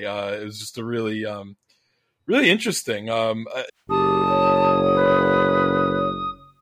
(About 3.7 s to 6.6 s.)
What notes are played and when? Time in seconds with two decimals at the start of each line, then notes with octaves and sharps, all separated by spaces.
3.90 F#1 G4 A5 D#6
4.29 C#5
4.95 B4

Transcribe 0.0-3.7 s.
Uh, it was just a really, um, really interesting. Um,